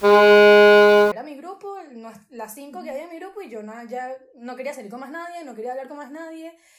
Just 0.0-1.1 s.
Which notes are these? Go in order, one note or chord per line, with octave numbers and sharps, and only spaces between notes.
G#3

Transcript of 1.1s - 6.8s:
Era mi grupo, las cinco que había en mi grupo, y yo no, ya no quería salir con más nadie, no quería hablar con más nadie.